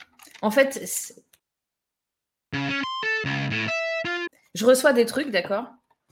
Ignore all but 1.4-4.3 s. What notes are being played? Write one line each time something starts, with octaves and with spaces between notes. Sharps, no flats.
C#3
C#4
C6
A4
C#2
A2
E5
F4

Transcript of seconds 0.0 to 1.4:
En fait,